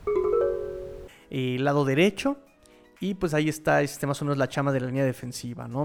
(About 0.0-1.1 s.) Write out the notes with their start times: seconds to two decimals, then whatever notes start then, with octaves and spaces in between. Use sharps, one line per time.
0.07 G#4
0.16 F#4
0.24 G#4
0.33 A#4
0.41 C#5